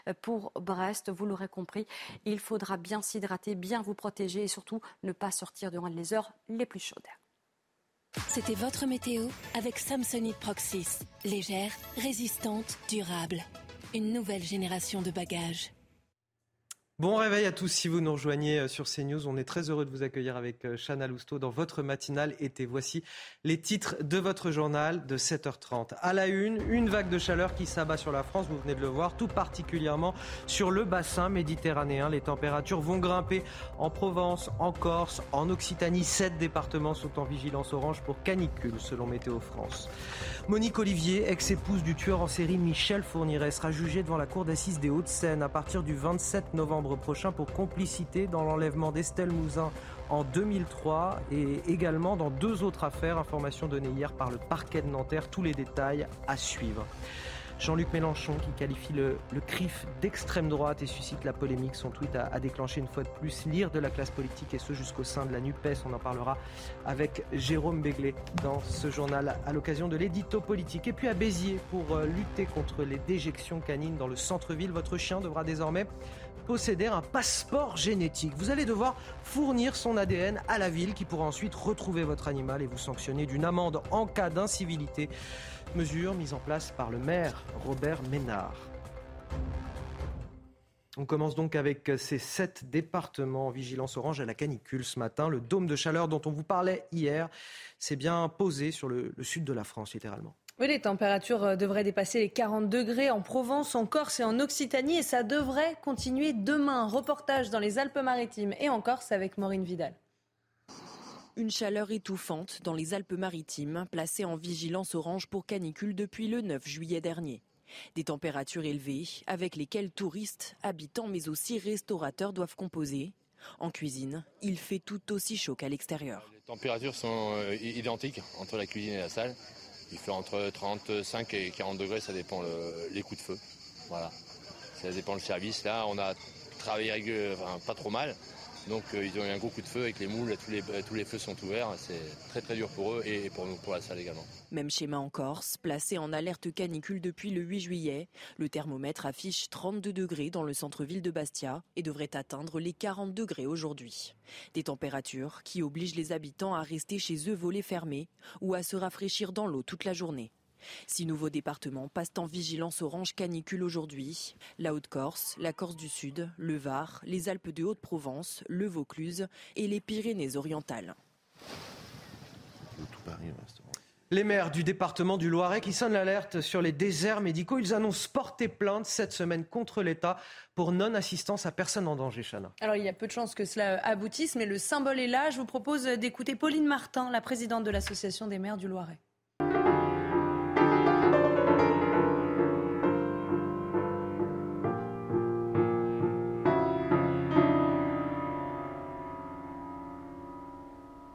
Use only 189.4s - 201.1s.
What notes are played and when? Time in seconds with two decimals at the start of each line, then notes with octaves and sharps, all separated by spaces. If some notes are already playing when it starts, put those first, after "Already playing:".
Already playing: F2 D3 F3 F4 G4
189.51 F#4
189.55 F4 G4
189.66 F2 D3 F3 F#4 G#4
190.11 F2 D3 F3
190.56 F2 D3 F3 G4 A4
190.71 F#4 G#4
190.86 F4 G4
191.02 F#2 D3 F3 F#4 G#4
191.13 C5 D5
191.24 C5 D5
191.36 B4 C#5
191.47 F#2 D3 F3 A4 B4
191.58 G#4 A#4
191.70 G#4 A#4
191.81 G#4 A#4
191.92 F#2 D3 F3 A4 B4
192.38 F#2 D3 F3
192.83 G2 D3 F3 A#4 C5
193.29 G2 D3 F3
193.74 G2 D3 F3 A4 B4
194.19 G2 D3 F3
194.64 A#2 F3 F4 G4
195.10 A#2 F3
195.55 A#2 F3
196.00 A#2 F3
196.45 F2 C#3 F3 E4 F#4
196.91 F2 C#3 F3
197.31 D#4
197.35 C#3 F3 D4 E4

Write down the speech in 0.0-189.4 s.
pour Brest. Vous l'aurez compris, il faudra bien s'hydrater, bien vous protéger et surtout ne pas sortir durant les heures les plus chaudes. C'était votre météo avec Samsonite Proxys. Légère, résistante, durable une nouvelle génération de bagages. Bon réveil à tous si vous nous rejoignez euh, sur CNews. On est très heureux de vous accueillir avec euh, Chana Lousteau dans votre matinale été. Voici les titres de votre journal de 7h30. À la une, une vague de chaleur qui s'abat sur la France, vous venez de le voir, tout particulièrement sur le bassin méditerranéen. Les températures vont grimper en Provence, en Corse, en Occitanie. Sept départements sont en vigilance orange pour canicule selon Météo France. Monique Olivier, ex-épouse du tueur en série Michel Fourniret, sera jugée devant la cour d'assises des Hauts-de-Seine à partir du 27 novembre prochain pour complicité dans l'enlèvement d'Estelle Mouzin en 2003 et également dans deux autres affaires. Information donnée hier par le parquet de Nanterre. Tous les détails à suivre. Jean-Luc Mélenchon qui qualifie le, CRIF d'extrême droite et suscite la polémique. Son tweet a, a, déclenché une fois de plus l'ire de la classe politique et ce jusqu'au sein de la NUPES. On en parlera avec Jérôme Béglé dans ce journal à l'occasion de l'édito politique. Et puis à Béziers pour euh, lutter contre les déjections canines dans le centre-ville. Votre chien devra désormais posséder un passeport génétique. Vous allez devoir fournir son ADN à la ville qui pourra ensuite retrouver votre animal et vous sanctionner d'une amende en cas d'incivilité. Mesure mise en place par le maire Robert Ménard. On commence donc avec ces sept départements en vigilance orange à la canicule ce matin. Le dôme de chaleur dont on vous parlait hier s'est bien posé sur le, le sud de la France, littéralement. Oui, les températures euh, devraient dépasser les 40 degrés en Provence, en Corse et en Occitanie et ça devrait continuer demain. Reportage dans les Alpes-Maritimes et en Corse avec Maureen Vidal. Une chaleur étouffante dans les Alpes-Maritimes, placée en vigilance orange pour canicule depuis le 9 juillet dernier. Des températures élevées avec lesquelles touristes, habitants mais aussi restaurateurs doivent composer. En cuisine, il fait tout aussi chaud qu'à l'extérieur. Les températures sont euh, identiques entre la cuisine et la salle. Il fait entre 35 et 40 degrés, ça dépend les coups de feu. Voilà. Ça dépend le service. Là, on a travaillé enfin, pas trop mal. Donc euh, ils ont eu un gros coup de feu avec les moules, tous les, tous les feux sont ouverts. C'est très très dur pour eux et pour nous, pour la salle également. Même schéma en Corse, placé en alerte canicule depuis le 8 juillet. Le thermomètre affiche 32 degrés dans le centre-ville de Bastia et devrait atteindre les 40 degrés aujourd'hui. Des températures qui obligent les habitants à rester chez eux volets fermés ou à se rafraîchir dans l'eau toute la journée. Six nouveaux départements passent en vigilance orange canicule aujourd'hui. La Haute-Corse, la Corse du Sud, le Var, les Alpes de Haute-Provence, le Vaucluse et les Pyrénées-Orientales. Les maires du département du Loiret qui sonnent l'alerte sur les déserts médicaux, ils annoncent porter plainte cette semaine contre l'État pour non-assistance à personne en danger, Chana. Alors il y a peu de chances que cela aboutisse, mais le symbole est là. Je vous propose d'écouter Pauline Martin, la présidente de l'Association des maires du Loiret.